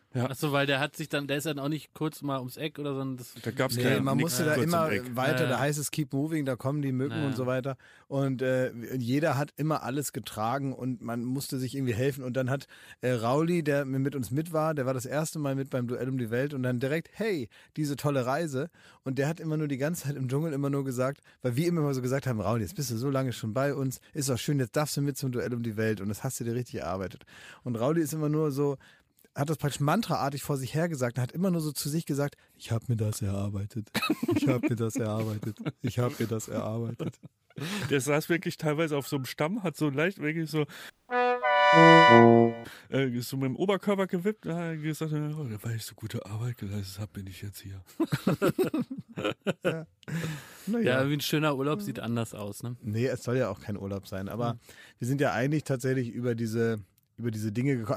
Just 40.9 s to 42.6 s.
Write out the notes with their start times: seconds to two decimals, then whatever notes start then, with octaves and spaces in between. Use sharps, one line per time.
41.11 B3
41.44 D5 F#5 B5
41.75 E3
42.10 A#2